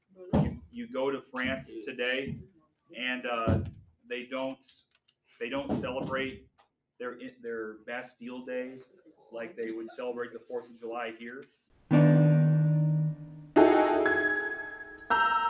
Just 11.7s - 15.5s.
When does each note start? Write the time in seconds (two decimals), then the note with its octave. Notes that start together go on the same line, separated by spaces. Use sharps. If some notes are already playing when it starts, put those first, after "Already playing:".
11.91 D#3 B3 D4 D#4
13.56 D#4 E4 F#4 G#4 A4 G5
14.06 G#6
15.10 A#5 E6 G6